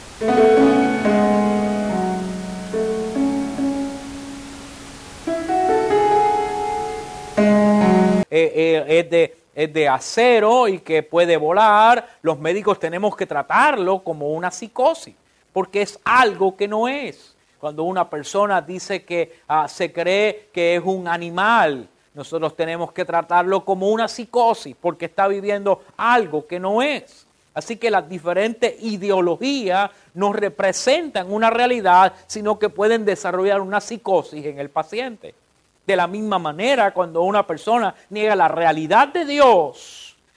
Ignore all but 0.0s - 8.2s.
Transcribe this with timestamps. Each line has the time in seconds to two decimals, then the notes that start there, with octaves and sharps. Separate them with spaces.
0.21 A3
0.28 B3
0.37 A3
0.57 C#4
0.62 B3
1.05 G#3
1.89 F#3
2.73 A3
3.15 C#4
3.58 C#4
5.27 E4
5.48 F#4
5.69 A4
5.90 G#4
6.11 G#4
7.37 G#3
7.81 F#3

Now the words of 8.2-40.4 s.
eh, es de es de acero y que puede volar, los médicos tenemos que tratarlo como una psicosis, porque es algo que no es. Cuando una persona dice que ah, se cree que es un animal, nosotros tenemos que tratarlo como una psicosis, porque está viviendo algo que no es. Así que las diferentes ideologías no representan una realidad, sino que pueden desarrollar una psicosis en el paciente. De la misma manera, cuando una persona niega la realidad de Dios,